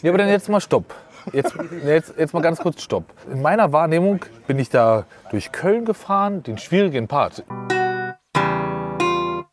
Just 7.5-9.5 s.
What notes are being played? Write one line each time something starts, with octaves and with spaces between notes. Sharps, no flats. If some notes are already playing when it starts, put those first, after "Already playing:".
Already playing: B2 G3
F#4
E2 C#3 G3
F4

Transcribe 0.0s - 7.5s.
Ja, aber dann jetzt mal Stopp. Jetzt, jetzt, jetzt mal ganz kurz Stopp. In meiner Wahrnehmung bin ich da durch Köln gefahren, den schwierigen Part.